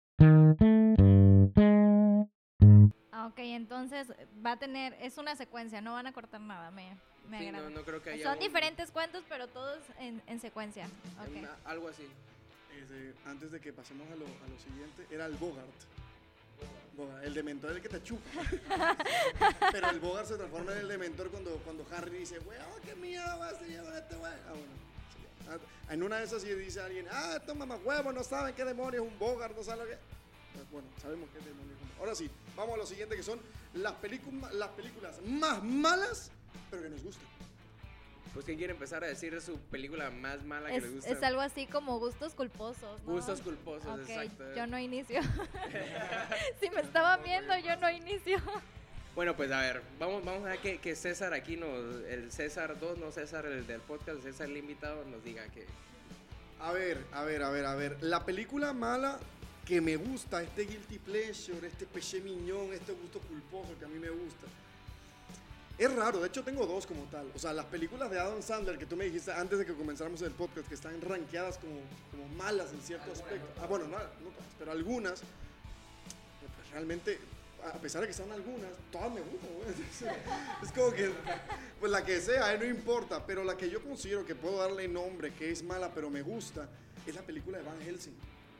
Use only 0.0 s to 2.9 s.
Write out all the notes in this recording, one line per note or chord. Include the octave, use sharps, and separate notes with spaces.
D#3
A3
G2
G#3
G#2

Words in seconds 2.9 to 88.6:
Ah, ok, entonces va a tener, es una secuencia, no van a cortar nada, me, me Sí, agrada. no, no creo que haya Son un- diferentes cuentos, pero todos en, en secuencia. Una- algo así. Antes de que pasemos a lo, a lo siguiente, era el Bogart. Bogart, El dementor es el que te chupa. Pero el Bogart se transforma en el dementor cuando, cuando Harry dice, weón, qué miedo va a ser llevar este weón. Ah, bueno. ah, En una de esas sí dice alguien, ah, estos mamahuevos no saben qué demonio es un Bogart, no saben lo que. Pues bueno, sabemos qué demonio es un Bogart. Ahora sí, vamos a lo siguiente que son las, películas las películas más malas, pero que nos gustan. Pues quién quiere empezar a decir su película más mala que Es, le gusta. es algo así como gustos culposos. ¿no? Gustos culposos, Ok, exacto. Yo no inicio. si me estaba viendo, yo no inicio. Bueno, pues a ver, vamos, vamos a ver que, que César aquí nos, el César 2, no César el del podcast, César el invitado, nos diga que A ver, a ver, a ver, a ver. La película mala que me gusta, este guilty pleasure, este peché miñón, este gusto culposo que a mí me gusta. Es raro, de hecho tengo dos como tal. O sea, las películas de Adam Sandler que tú me dijiste antes de que comenzáramos el podcast, que están rankeadas como, como malas en cierto aspecto. Ah, bueno, no, no todas, pero algunas. Pues realmente, a pesar de que son algunas, todas me gustan. güey. Es como que, pues la que sea, eh, no importa. Pero la que yo considero que puedo darle nombre, que es mala, pero me gusta, es la película de Van Helsing.